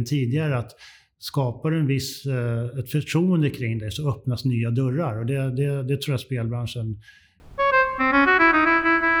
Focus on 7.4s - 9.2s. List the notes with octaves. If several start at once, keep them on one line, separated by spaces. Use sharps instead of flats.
C#5
C5
C4
C#4
F#4
E4
D#4
E4
E4
E4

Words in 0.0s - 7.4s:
tidigare att skapar du en viss, eh, ett förtroende kring dig så öppnas nya dörrar. Och det, det, det tror jag spelbranschen,